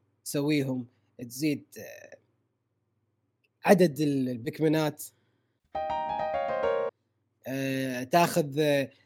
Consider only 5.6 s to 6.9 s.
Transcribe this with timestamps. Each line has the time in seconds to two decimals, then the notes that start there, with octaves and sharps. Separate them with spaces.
5.75 D#5 G5
5.90 G5 A#5
6.09 G#5
6.19 D#5 G5
6.34 C#5 F5
6.48 C5 D#5
6.63 A#4 C#5